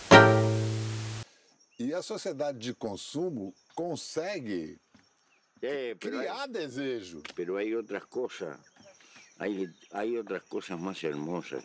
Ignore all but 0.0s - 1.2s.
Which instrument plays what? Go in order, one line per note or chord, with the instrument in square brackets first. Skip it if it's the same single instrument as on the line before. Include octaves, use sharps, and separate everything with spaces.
[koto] A2 G4 A#4 G5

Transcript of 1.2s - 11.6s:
E a sociedade de consumo consegue hay- criar desejo. pero hay otras cosas, hay, hay otras cosas más hermosas